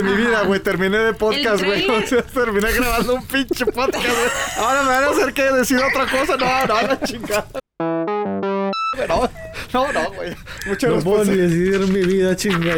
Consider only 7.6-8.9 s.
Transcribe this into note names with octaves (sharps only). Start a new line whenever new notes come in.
E3
G#3
G2
G3
E6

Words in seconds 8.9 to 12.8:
No, no, no, güey. Mucha No puedo ni decidir mi vida, chinga.